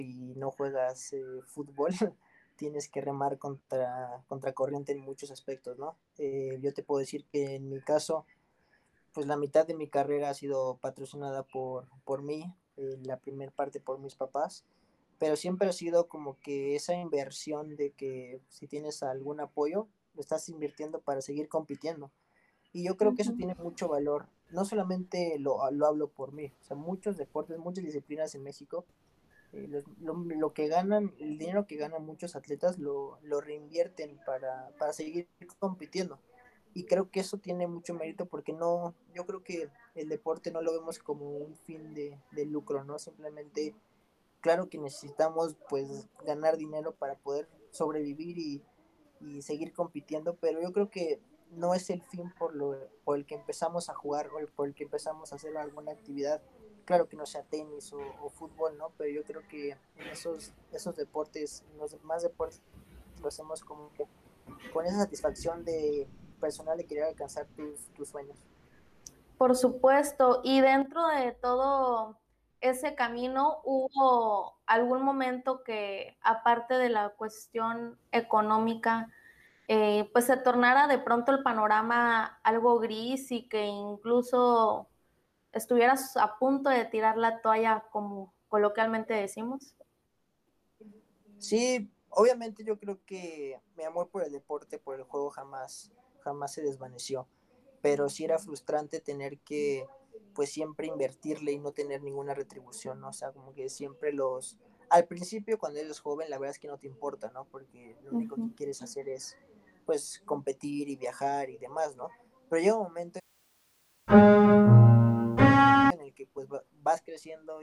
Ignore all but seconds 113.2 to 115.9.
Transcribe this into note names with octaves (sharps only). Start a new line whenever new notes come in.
G#3
A#2
C#4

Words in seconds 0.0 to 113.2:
y no juegas eh, fútbol, tienes que remar contra, contra corriente en muchos aspectos, ¿no? Eh, yo te puedo decir que en mi caso, pues la mitad de mi carrera ha sido patrocinada por, por mí, eh, la primera parte por mis papás, pero siempre ha sido como que esa inversión de que si tienes algún apoyo, lo estás invirtiendo para seguir compitiendo. Y yo creo que eso tiene mucho valor. No solamente lo, lo hablo por mí, o sea, muchos deportes, muchas disciplinas en México, eh, lo, que ganan, el dinero que ganan muchos atletas lo, lo reinvierten para, para seguir compitiendo. Y creo que eso tiene mucho mérito porque no, yo creo que el deporte no lo vemos como un fin de, de lucro, ¿no? Simplemente claro que necesitamos pues ganar dinero para poder sobrevivir y, seguir compitiendo, pero yo creo que no es el fin por, lo, por el que empezamos a jugar o por el que empezamos a hacer alguna actividad, claro que no sea tenis o, fútbol, ¿no? Pero yo creo que en esos, esos deportes, en los demás deportes, lo hacemos como que con esa satisfacción de personal de querer alcanzar tus, tus sueños. Por supuesto, y dentro de todo ese camino, ¿hubo algún momento que, aparte de la cuestión económica, eh, pues se tornara de pronto el panorama algo gris y que incluso estuvieras a punto de tirar la toalla, como coloquialmente decimos? Sí, obviamente yo creo que mi amor por el deporte, por el juego jamás, jamás se desvaneció, pero sí era frustrante tener que pues siempre invertirle y no tener ninguna retribución, ¿no? O sea, como que siempre los... Al principio cuando eres joven la verdad es que no te importa, ¿no? Porque lo único que quieres hacer es pues competir y viajar y demás, ¿no? Pero llega un momento